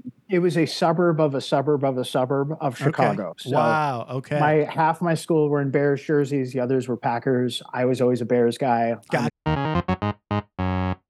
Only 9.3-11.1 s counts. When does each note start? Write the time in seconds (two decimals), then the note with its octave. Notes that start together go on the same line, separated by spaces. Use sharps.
9.46 D#2 D#3
9.56 C#3
9.65 D#3
9.75 F2 F3
9.88 F#2 F#3
10.02 G#2
10.31 G#2
10.59 F#2